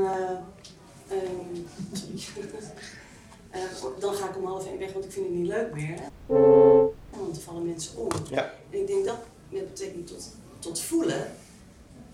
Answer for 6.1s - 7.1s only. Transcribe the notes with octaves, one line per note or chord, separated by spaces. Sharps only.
C#3 C4 A4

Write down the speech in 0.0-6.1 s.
eh, ehm, Eh, dan ga ik om half één weg, want ik vind het niet leuk meer, hè,